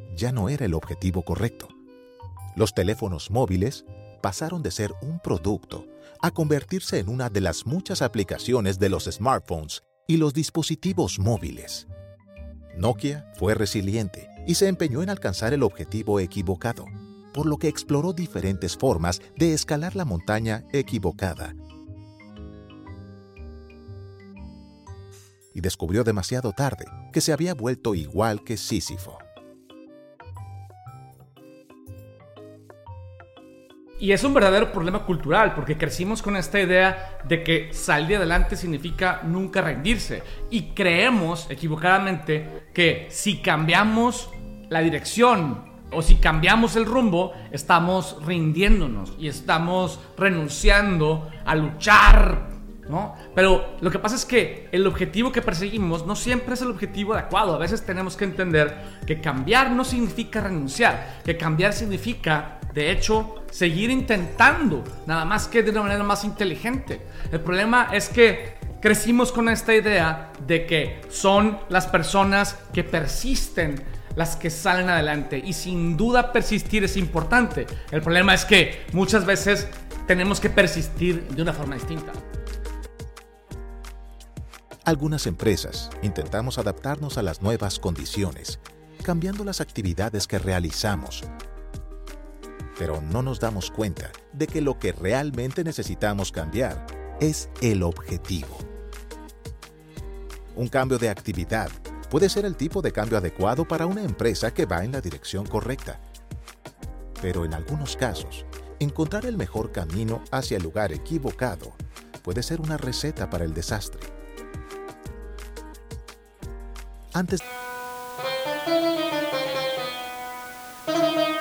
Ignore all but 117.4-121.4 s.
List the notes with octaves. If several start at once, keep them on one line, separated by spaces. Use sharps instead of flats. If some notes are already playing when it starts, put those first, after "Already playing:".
Already playing: B3
B3
C4
D4
E4
E4
D#4
D4
C4
C#4
C4
B3
D#4
E4
D#4
D#4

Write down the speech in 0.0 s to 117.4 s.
ya no era el objetivo correcto. Los teléfonos móviles pasaron de ser un producto a convertirse en una de las muchas aplicaciones de los smartphones y los dispositivos móviles. Nokia fue resiliente y se empeñó en alcanzar el objetivo equivocado, por lo que exploró diferentes formas de escalar la montaña equivocada. Y descubrió demasiado tarde que se había vuelto igual que Sísifo. Y es un verdadero problema cultural, porque crecimos con esta idea de que salir adelante significa nunca rendirse. Y creemos equivocadamente que si cambiamos la dirección o si cambiamos el rumbo, estamos rindiéndonos y estamos renunciando a luchar, ¿no? Pero lo que pasa es que el objetivo que perseguimos no siempre es el objetivo adecuado. A veces tenemos que entender que cambiar no significa renunciar, que cambiar significa, de hecho, seguir intentando, nada más que de una manera más inteligente. El problema es que crecimos con esta idea de que son las personas que persisten las que salen adelante y sin duda persistir es importante. El problema es que muchas veces tenemos que persistir de una forma distinta. Algunas empresas intentamos adaptarnos a las nuevas condiciones, cambiando las actividades que realizamos. Pero no nos damos cuenta de que lo que realmente necesitamos cambiar es el objetivo. Un cambio de actividad puede ser el tipo de cambio adecuado para una empresa que va en la dirección correcta. Pero en algunos casos, encontrar el mejor camino hacia el lugar equivocado puede ser una receta para el desastre. Antes